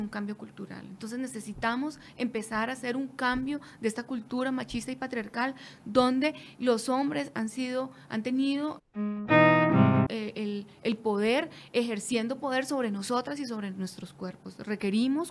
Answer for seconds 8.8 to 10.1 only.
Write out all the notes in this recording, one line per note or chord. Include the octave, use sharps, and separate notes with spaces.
G#3
B2 E3 D#4
G#2 C3 G3